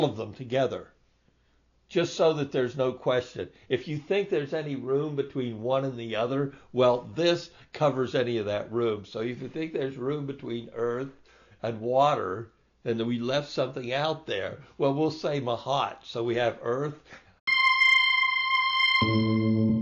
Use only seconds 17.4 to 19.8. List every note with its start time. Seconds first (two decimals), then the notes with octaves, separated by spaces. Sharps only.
17.47 C6
19.02 A2